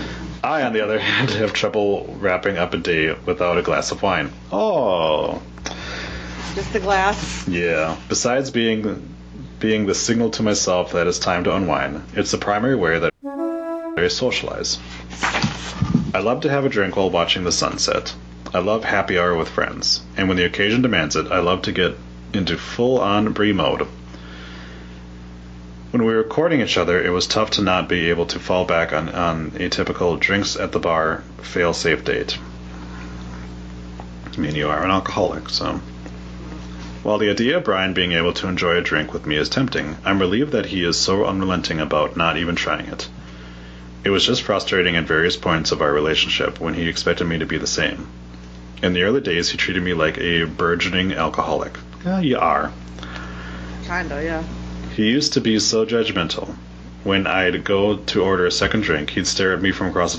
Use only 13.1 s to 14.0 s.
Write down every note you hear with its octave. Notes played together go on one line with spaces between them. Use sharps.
C#4
E4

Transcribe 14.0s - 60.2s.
I socialize. I love to have a drink while watching the sunset. I love happy hour with friends, and when the occasion demands it, I love to get into full on Brie mode. When we were courting each other, it was tough to not be able to fall back on, on a typical drinks at the bar, fail safe date. I mean, you are an alcoholic, so. While the idea of Brian being able to enjoy a drink with me is tempting, I'm relieved that he is so unrelenting about not even trying it. It was just frustrating at various points of our relationship when he expected me to be the same. In the early days, he treated me like a burgeoning alcoholic. Yeah, you are. Kinda, yeah. He used to be so judgmental. When I'd go to order a second drink, he'd stare at me from across the